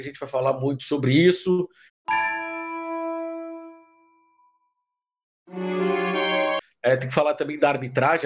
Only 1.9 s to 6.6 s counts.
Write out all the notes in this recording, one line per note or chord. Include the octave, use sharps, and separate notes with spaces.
E4 A5 B5 G#6 A6 D7
F#3 D4 F#4 G#4
F4 G4 C#5 C6 C#7
D#4 G5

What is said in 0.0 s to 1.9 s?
A gente vai falar muito sobre isso.